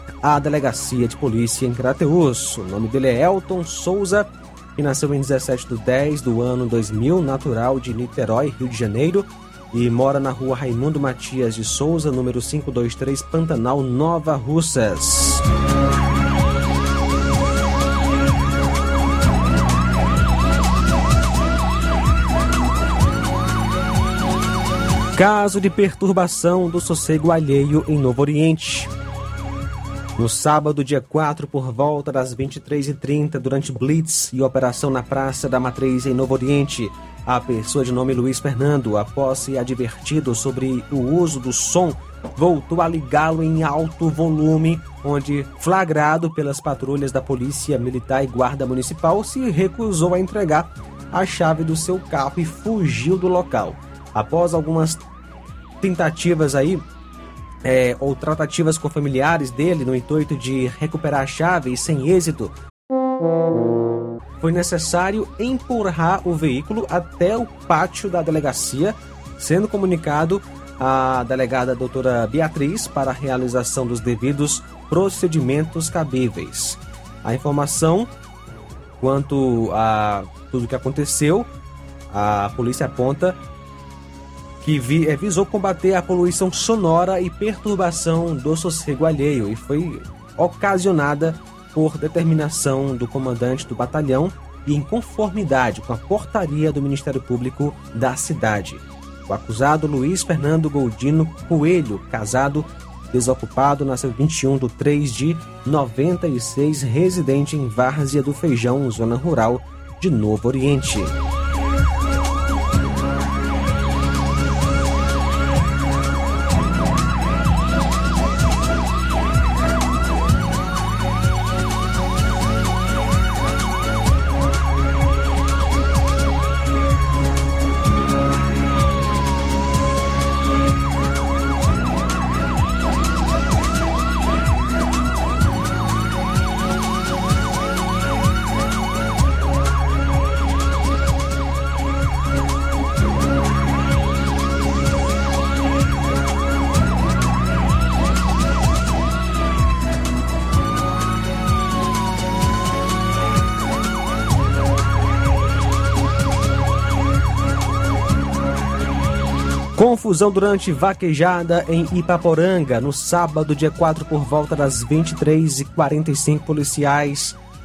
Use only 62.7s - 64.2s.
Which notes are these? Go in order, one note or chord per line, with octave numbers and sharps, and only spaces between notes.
C4
E3
A#2